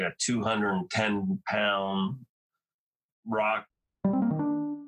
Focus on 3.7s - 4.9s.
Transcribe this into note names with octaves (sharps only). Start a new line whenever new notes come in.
G3
C4
A#3
D#3
D4